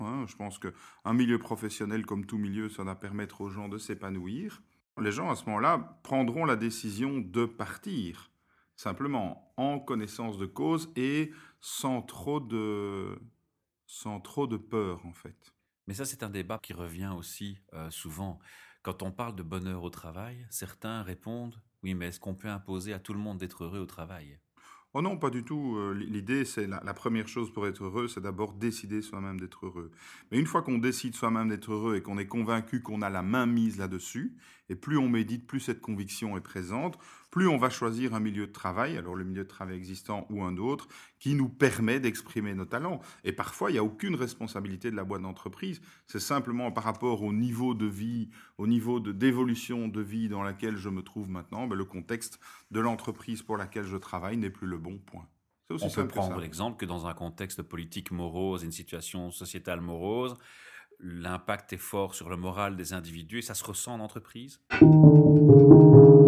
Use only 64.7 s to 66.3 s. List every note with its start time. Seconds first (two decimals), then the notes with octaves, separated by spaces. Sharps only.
64.81 D#3
65.03 D3
65.26 D3
65.48 C#3
65.71 D#3
65.93 C#3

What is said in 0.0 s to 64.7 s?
Hein, je pense qu'un milieu professionnel, comme tout milieu, ça va permettre aux gens de s'épanouir. Les gens, à ce moment-là, prendront la décision de partir, simplement en connaissance de cause et sans trop de, sans trop de peur, en fait. Mais ça, c'est un débat qui revient aussi euh, souvent. Quand on parle de bonheur au travail, certains répondent Oui, mais est-ce qu'on peut imposer à tout le monde d'être heureux au travail? Oh non, pas du tout. Euh, l'idée, c'est la, la, première chose pour être heureux, c'est d'abord décider soi-même d'être heureux. Mais une fois qu'on décide soi-même d'être heureux et qu'on est convaincu qu'on a la main mise là-dessus, et plus on médite, plus cette conviction est présente, plus on va choisir un milieu de travail, alors le milieu de travail existant ou un autre, qui nous permet d'exprimer nos talents. Et parfois, il n'y a aucune responsabilité de la boîte d'entreprise. C'est simplement par rapport au niveau de vie, au niveau de d'évolution de vie dans laquelle je me trouve maintenant, ben, le contexte de l'entreprise pour laquelle je travaille n'est plus le bon point. On peut prendre l'exemple que dans un contexte politique morose, une situation sociétale morose, l'impact est fort sur le moral des individus et ça se ressent en entreprise?